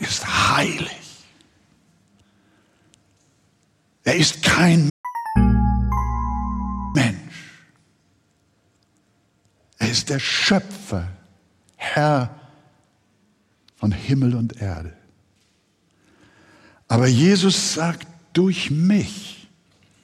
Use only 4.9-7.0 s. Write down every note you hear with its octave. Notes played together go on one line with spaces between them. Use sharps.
B5
A#5
A5
B1 A#2 G3 A#3 G#5
C6
B5